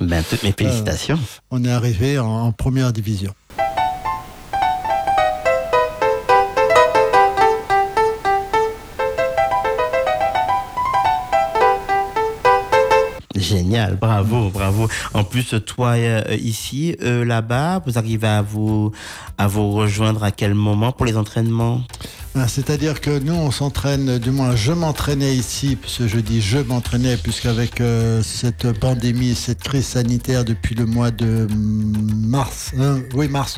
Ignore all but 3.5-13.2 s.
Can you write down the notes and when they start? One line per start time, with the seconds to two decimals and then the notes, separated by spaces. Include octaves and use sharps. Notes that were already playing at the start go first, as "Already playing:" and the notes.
3.58 E5 G5
3.77 F#5 A5
4.05 A5 C6
4.53 G5
4.62 F#5 A5
4.85 A5
4.89 E5 G5
5.07 G5
5.18 D#5 F#5
5.45 C5 E5
5.73 B4 D#5
6.02 A4 C5
6.29 G4 B4
6.57 A4 C5
6.70 E5
6.75 B4 D#5
6.95 A4 C5
7.13 G4 B4
7.37 G4
7.41 A4
7.70 G4
7.97 A4
8.25 G4
8.53 A4
8.99 A4 C5
9.18 C5 E5
9.37 E5 G5
9.51 G5 B5
9.64 A4 C5
9.78 B4 D#5
9.93 C5 E5
10.07 D#5 F#5
10.21 E5 G5
10.35 F#5 A5
10.48 G5 B5
10.77 B5
10.85 C6
10.94 G5 B5
11.05 F#5 A5
11.33 E5 G5
11.55 A4
11.61 G4 B4
11.89 G4
12.16 A4
12.45 G4 B4
12.72 A4 C5
12.91 A4 C5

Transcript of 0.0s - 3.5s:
Ben, toutes mes félicitations. On est arrivé en, en première division.